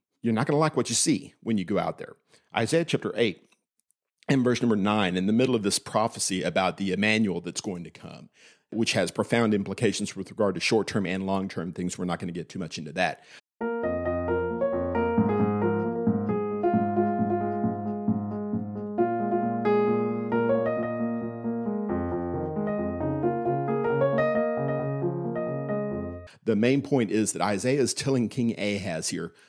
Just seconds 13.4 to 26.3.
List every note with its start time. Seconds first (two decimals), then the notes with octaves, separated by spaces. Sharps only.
13.61 A#3 A#4
13.83 F2 D#5
14.05 F2 D#5
14.28 F3 A#4
14.50 A#3
14.61 C#5
14.73 F2
14.95 A#3 A#4
15.18 G#2
15.29 G#4
15.40 G#2
15.62 F3 A#4
15.85 A#3
15.95 A#4
16.07 G#2
16.29 G#2 G#4
16.51 G#3
16.63 F4
16.73 G#2
16.96 G#3 F4
17.19 G#2
17.30 F4
17.41 G#3
17.64 G#2
17.86 G#3
18.08 G#2
18.31 G#3
18.53 G#2
18.75 G#3
18.98 A#2 F4
19.20 G#3
19.31 F4
19.43 A#2
19.65 G#3 G#4
19.87 A#2
20.09 G#3
20.32 A#2 A#4
20.49 C#5
20.55 A#3
20.66 D#5
20.77 A#2
20.83 D#5
20.99 A#3
21.21 A#2
21.44 A#3
21.66 G#3
21.89 F2
22.11 F2
22.34 D#3
22.56 G#3
22.67 D#5
22.78 F2
23.00 C#3 D#4
23.23 A#3 F4
23.45 C#3 F4
23.68 A#3 G#4
23.84 A#4
23.90 C#3
24.01 C#5
24.12 A#3
24.18 D#5
24.35 A#3 D#5
24.57 C#3
24.68 D#5
24.79 C#3
25.02 F3
25.24 A#3
25.36 D#5
25.47 C#3
25.69 G#3 D#5
25.91 F2